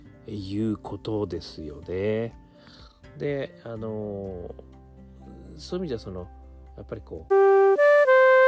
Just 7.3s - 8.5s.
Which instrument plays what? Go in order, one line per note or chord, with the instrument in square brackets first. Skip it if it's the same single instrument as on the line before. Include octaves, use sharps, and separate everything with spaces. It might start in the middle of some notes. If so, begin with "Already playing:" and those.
Already playing: [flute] G4
D5
C5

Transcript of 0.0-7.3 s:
いうことですよね。であのそういう意味じゃそのやっぱりこ